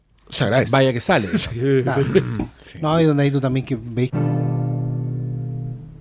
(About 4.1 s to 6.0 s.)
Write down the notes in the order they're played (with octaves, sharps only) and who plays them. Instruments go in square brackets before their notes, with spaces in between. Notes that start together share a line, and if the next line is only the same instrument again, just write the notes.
[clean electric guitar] B2 D#3 G3 D4 F4 A4